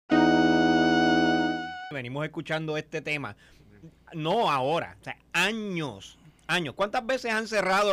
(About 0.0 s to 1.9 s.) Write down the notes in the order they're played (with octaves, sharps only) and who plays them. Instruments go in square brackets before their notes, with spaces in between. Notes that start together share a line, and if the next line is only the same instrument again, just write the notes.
[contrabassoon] E2 [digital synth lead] D#4 [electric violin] F#5